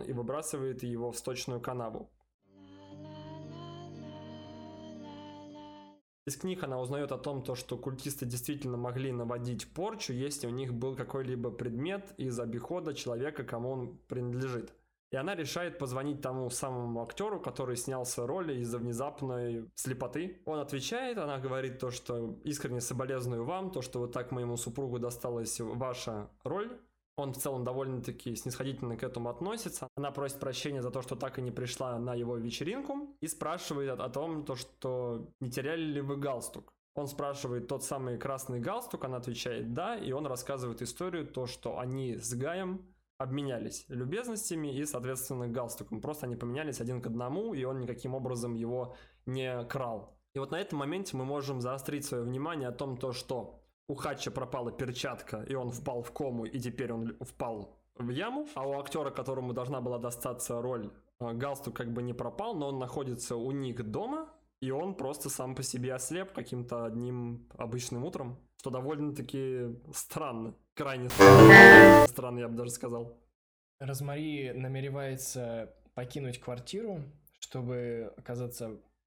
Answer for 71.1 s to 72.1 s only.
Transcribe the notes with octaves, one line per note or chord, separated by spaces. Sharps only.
G2
C2
A2
G3
A#2
A2 D4